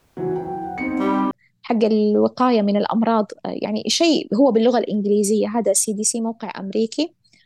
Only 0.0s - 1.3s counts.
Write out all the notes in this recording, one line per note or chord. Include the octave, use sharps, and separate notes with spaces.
E3 F#3
G5
F#5
C4 D#4 C#7
G3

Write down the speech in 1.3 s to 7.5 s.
حق الوقاية من الأمراض. يعني شيء هو باللغة الإنجليزية. هذا CDC موقع أمريكي.